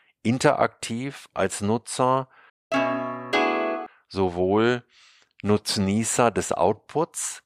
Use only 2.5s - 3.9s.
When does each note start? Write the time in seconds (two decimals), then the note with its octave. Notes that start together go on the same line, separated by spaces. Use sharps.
2.72 B2 C#4 E5
3.33 A3 B3 D4 E4 F#4 G#4